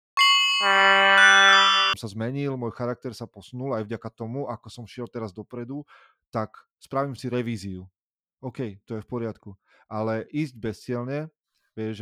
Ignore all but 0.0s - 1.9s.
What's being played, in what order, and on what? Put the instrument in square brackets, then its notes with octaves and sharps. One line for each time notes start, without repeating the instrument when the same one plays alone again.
[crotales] C#6 C7 F#7
[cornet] G3
[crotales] F#6
D6 E6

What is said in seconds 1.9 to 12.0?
sa zmenil, môj charakter sa posunul aj vďaka tomu, ako som šiel teraz dopredu, tak spravím si revíziu. OK, to je v poriadku. Ale ísť bezcielne, vieš,